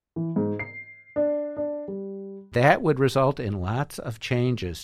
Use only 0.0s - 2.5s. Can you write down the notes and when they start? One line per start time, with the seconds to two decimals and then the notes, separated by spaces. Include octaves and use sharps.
0.16 E3
0.36 G#2
0.59 C7
1.16 D4
1.57 D4
1.88 G3